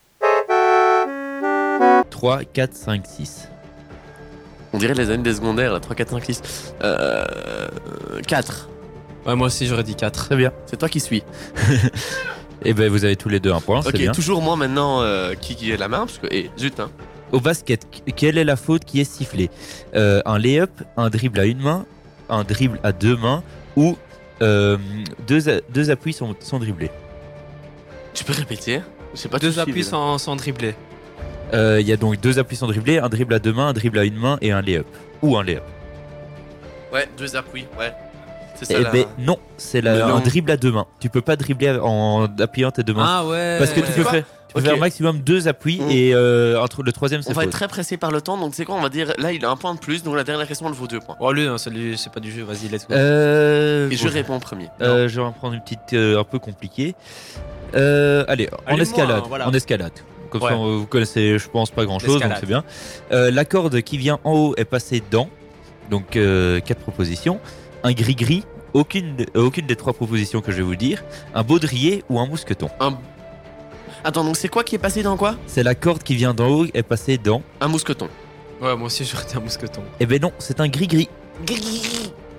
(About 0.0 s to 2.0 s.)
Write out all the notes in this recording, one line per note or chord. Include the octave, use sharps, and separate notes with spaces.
G#4 A4 C5 C#5 D#5 E5
F#4 A4 E5 G5
C#4
D4 G4
B3 C#4 F#4